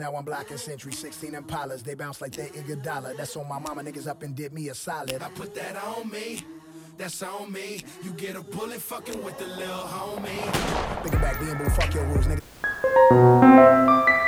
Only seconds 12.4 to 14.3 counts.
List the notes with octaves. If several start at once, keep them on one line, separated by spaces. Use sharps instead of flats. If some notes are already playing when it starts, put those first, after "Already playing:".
G#6
C5
A#5
B2
C4
E5
D6
B6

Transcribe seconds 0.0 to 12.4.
Now I'm blocking Century, 16 Impalas. They bounce like they Iguodala. That's on my mama, niggas up and did me a solid. I put that on me. That's on me. You get a bullet fucking with the little homie. Thinking back, being boo, fuck your rules, nigga.